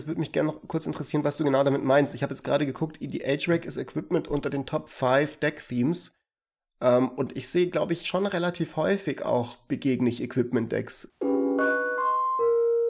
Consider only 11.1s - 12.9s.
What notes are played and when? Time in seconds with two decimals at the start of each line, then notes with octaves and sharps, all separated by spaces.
11.21 C#4 D4 F4 G4 G#4 B4
11.59 B4 D#5 C#6 F#6
11.98 C6
12.39 A#4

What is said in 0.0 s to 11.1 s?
Das würde mich gerne noch kurz interessieren, was du genau damit meinst. Ich habe jetzt gerade geguckt, EDH Rack ist Equipment unter den Top 5 Deck-Themes. Ähm, und ich sehe, glaube ich, schon relativ häufig auch begegne ich Equipment-Decks.